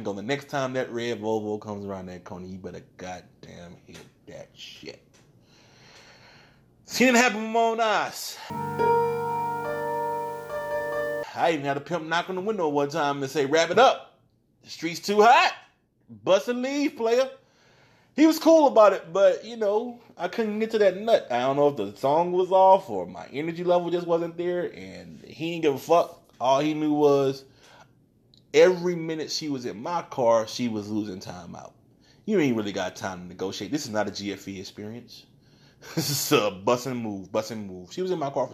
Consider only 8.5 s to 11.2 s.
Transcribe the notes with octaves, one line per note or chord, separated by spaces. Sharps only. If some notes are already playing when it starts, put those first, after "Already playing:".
Already playing: G2 D3 A3 A4 A#4
A#4
D5
D5
D5
D5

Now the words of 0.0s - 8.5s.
go, the next time that red Volvo comes around that corner, you better goddamn hit that shit. Seen it happen with my own eyes.